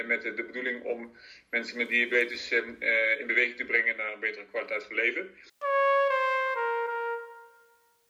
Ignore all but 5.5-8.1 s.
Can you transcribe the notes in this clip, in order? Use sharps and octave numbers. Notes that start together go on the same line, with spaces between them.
C#5
C5
A#4
A#4